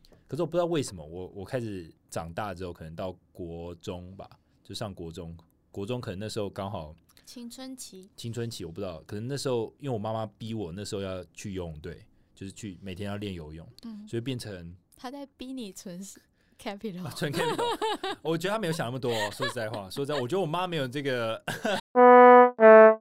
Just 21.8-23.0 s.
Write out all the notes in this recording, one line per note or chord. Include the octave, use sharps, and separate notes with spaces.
B3
A3